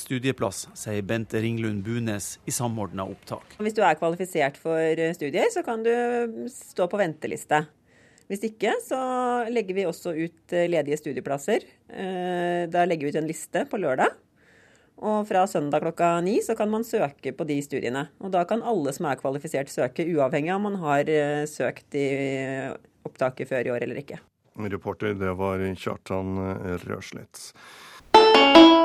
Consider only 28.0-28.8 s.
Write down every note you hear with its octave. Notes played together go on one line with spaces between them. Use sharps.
A4
C#4
E4